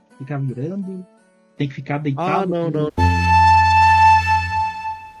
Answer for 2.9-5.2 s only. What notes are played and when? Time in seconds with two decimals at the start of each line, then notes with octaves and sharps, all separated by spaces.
2.98 F2 A5